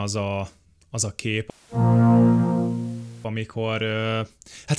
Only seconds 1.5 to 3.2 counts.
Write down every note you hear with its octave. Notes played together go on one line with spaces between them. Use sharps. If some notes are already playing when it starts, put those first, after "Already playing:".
A#2 F3 A#3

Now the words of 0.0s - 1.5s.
az a, az a kép,